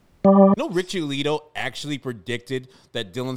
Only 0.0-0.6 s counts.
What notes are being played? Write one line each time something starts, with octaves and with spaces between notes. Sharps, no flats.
G3